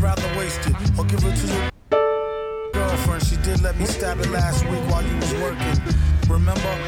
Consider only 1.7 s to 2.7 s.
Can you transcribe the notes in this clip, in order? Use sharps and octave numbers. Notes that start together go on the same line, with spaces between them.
A4 D5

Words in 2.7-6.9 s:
girlfriend. She did let me stab it last week while you was working. Remember,